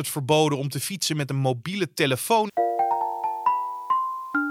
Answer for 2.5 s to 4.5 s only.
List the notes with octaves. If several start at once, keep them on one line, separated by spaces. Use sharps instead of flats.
F4 A#4 D5 F5
G5
A#5
A5
A5
B5
C6
D4 F6